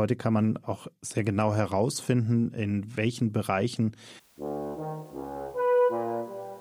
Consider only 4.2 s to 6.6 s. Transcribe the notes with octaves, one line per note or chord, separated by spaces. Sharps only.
D2
D#3
C#2
B4
A#2
G3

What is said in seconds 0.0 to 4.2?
heute kann man auch sehr genau herausfinden, in welchen Bereichen